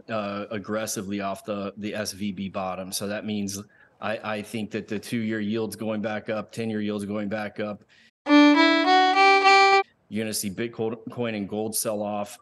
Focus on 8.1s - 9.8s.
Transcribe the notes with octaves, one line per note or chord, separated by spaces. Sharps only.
D4
E4
F#4
G4
G4